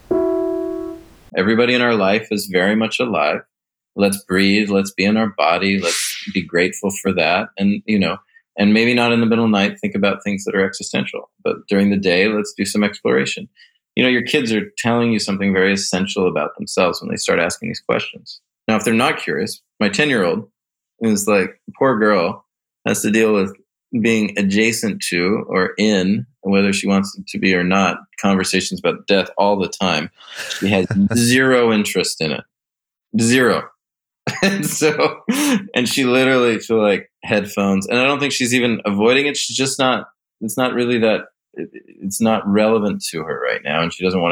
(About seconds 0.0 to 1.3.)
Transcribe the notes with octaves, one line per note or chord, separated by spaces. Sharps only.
E4 F#4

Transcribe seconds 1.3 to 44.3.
Everybody in our life is very much alive. Let's breathe. Let's be in our body. Let's be grateful for that. And, you know, and maybe not in the middle of the night think about things that are existential, but during the day, let's do some exploration. You know, your kids are telling you something very essential about themselves when they start asking these questions. Now, if they're not curious, my 10 year old is like, poor girl has to deal with being adjacent to or in, whether she wants it to be or not, conversations about death all the time. She has zero interest in it. Zero. and so, and she literally, she like headphones, and I don't think she's even avoiding it. She's just not, it's not really that, it's not relevant to her right now, and she doesn't want